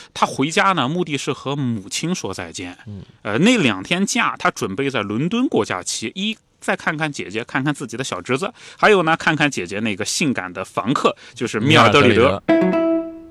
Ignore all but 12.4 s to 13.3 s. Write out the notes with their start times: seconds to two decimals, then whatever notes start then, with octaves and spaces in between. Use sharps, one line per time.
12.49 E4
12.61 F#3
12.73 E4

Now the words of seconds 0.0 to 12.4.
他回家呢，目的是和母亲说再见。嗯，呃，那两天假，他准备在伦敦过假期，一。再看看姐姐，看看自己的小侄子，还有呢，看看姐姐那个性感的房客，就是米尔德里德。